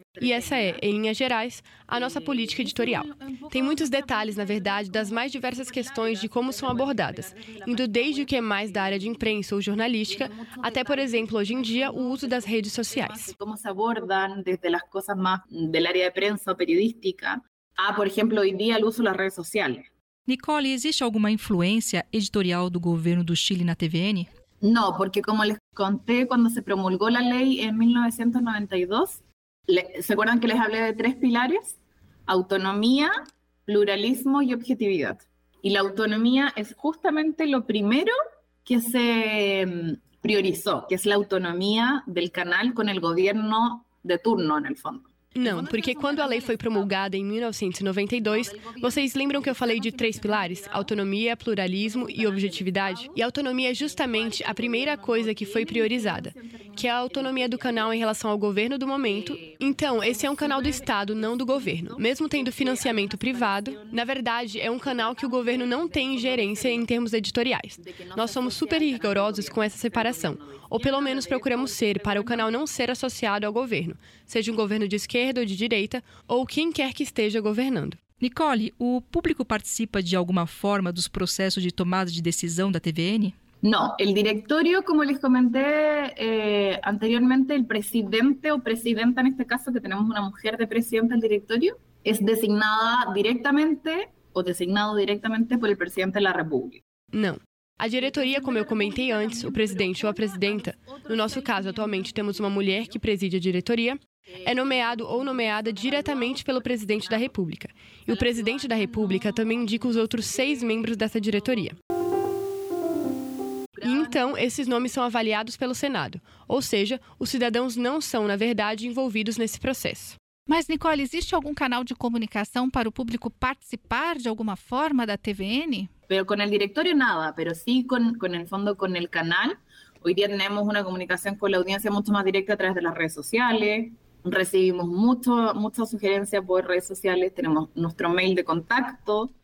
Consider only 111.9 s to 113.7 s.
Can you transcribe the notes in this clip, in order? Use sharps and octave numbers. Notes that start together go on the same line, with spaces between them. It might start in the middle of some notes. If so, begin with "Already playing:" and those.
Already playing: F4 G4
F4
G4
G4
F4
E4
D4
C4
G4